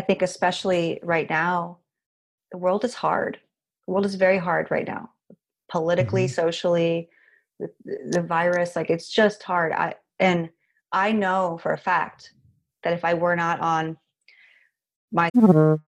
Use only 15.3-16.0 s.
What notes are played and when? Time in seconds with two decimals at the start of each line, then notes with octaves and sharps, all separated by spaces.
15.35 B3
15.41 A3
15.47 F#3
15.54 D#3